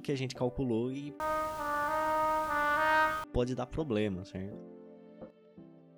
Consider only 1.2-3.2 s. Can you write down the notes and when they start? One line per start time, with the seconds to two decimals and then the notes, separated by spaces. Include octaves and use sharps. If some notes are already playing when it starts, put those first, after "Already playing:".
Already playing: D#4
1.58 D4
1.88 D#4
2.48 D4
2.77 D#4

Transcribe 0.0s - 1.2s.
que a gente calculou e